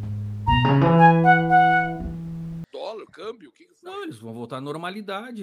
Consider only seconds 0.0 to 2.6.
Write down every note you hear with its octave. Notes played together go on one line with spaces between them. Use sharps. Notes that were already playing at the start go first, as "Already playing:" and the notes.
Already playing: G#2
B2 A#5
C#3
E3
G#5
F#5
F#5
E3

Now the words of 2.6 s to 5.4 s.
Dólar, câmbio? O que, foi? Não, eles vão voltar à normalidade.